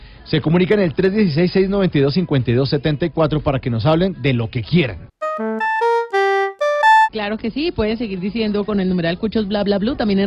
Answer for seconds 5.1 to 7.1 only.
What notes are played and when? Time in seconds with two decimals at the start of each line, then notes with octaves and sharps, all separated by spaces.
5.22 D#5
5.39 A3
5.61 A5
5.81 A#4
6.13 G4
6.61 D5
6.83 A5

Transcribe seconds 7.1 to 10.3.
Claro que sí, pueden seguir diciendo con el numeral Cuchos Bla Bla Blue, también en